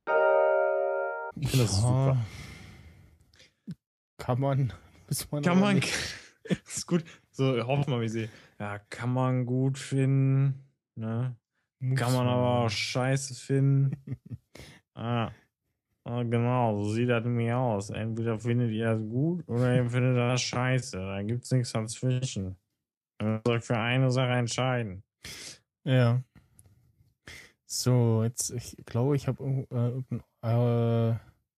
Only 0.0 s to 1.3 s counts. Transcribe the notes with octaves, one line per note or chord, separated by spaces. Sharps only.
G4 A#4 C#5 D#5 F5 G5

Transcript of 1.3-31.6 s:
Ich finde das super. Kann man. Muss man Kann man, ist gut. So, hoffen wir, wie sie, ja, kann man gut finden, ne? Muss Kann man aber auch scheiße finden. ah, ah, genau, so sieht das nämlich aus. Entweder findet ihr das gut oder ihr findet das scheiße. Da gibt's nichts dazwischen. Ihr müsst euch für eine Sache entscheiden. Ja. So, jetzt, ich glaube, ich habe äh, irgendeinen äh,